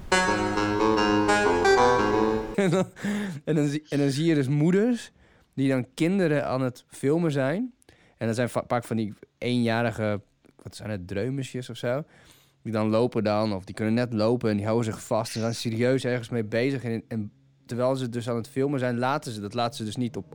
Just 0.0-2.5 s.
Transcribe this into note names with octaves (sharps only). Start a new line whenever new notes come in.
F#3
G#2
G#2
A2
G#2
G#3
F2
G4
B2
G#2
A2